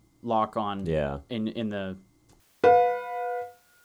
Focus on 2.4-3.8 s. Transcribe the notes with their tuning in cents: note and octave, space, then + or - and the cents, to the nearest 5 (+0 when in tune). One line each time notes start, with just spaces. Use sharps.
B4 +0 F5 +35